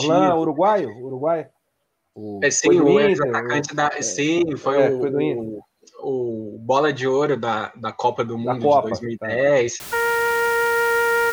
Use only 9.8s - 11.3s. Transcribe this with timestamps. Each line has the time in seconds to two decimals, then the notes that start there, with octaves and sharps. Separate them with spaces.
9.92 A#4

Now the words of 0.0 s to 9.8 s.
Forlan, uruguaio? Uruguai? O, é, sim, o ex-atacante da. É, sim, foi, é, o, o, o, bola de ouro da, da Copa do Mundo Copa, de 2010, tá.